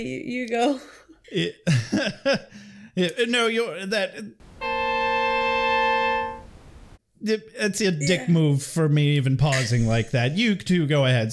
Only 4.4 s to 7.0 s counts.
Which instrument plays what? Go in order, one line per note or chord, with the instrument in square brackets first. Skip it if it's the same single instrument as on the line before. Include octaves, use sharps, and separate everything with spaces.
[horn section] A#3 C5 A5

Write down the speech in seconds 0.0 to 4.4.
You, you go. it, it- no, you're that